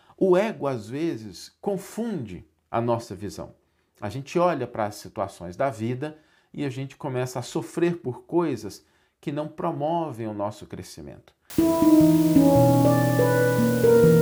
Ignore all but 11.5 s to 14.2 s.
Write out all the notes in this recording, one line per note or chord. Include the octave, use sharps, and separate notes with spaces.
E4
D#4
E3
C#4
B2
D5
B4
A#3
A#4
E3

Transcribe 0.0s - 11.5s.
o ego às vezes confunde a nossa visão. A gente olha para as situações da vida e a gente começa a sofrer por coisas que não promovem o nosso crescimento,